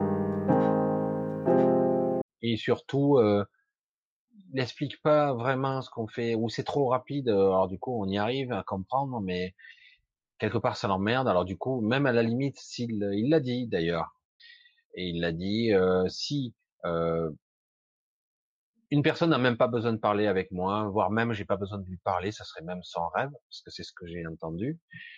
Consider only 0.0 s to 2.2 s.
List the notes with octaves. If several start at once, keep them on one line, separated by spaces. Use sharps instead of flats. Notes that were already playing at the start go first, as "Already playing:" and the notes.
Already playing: G2 D#3 G#3 D#4 G4
D#3 G#3 C4
C3 F3 G#3 C4